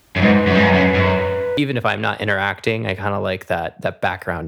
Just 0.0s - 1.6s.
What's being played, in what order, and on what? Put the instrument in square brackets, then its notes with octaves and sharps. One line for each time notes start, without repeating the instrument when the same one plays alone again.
[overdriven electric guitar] F#2
[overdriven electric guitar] G#2 [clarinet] B4
[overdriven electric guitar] F#2
G#2
F#2
F#2
G#2
F#2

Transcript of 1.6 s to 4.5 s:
even if I'm not interacting, I kind of like that that background